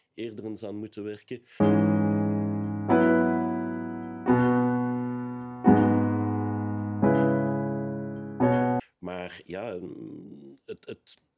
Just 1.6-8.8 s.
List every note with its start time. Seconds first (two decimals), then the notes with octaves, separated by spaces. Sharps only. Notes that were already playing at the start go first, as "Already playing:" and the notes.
Already playing: G#2 E3 G#3 C#4 G#4
2.88 F#3 B3 E4 B4
4.26 B2 B3 F#4
5.64 G#2 G#3 B3 F#4
7.02 C#3 G#3 E4 B4
8.40 B2 B3 F#4 C#5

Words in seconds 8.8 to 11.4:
Maar ja, het, het